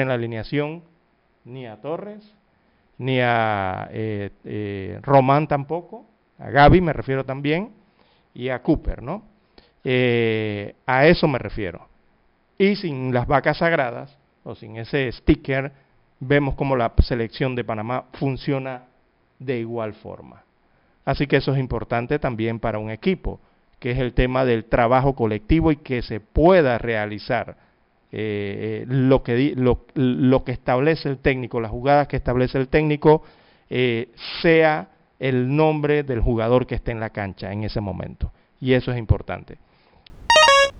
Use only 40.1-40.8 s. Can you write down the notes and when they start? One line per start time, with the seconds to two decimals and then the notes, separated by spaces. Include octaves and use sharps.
40.30 A#5
40.36 D#5
40.42 A#5
40.48 C#5